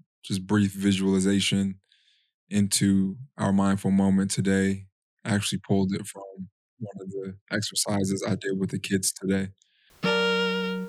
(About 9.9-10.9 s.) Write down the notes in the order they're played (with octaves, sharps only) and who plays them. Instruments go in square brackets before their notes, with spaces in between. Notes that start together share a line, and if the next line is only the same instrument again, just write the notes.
[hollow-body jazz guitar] F#3 D5 A5 [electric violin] A#4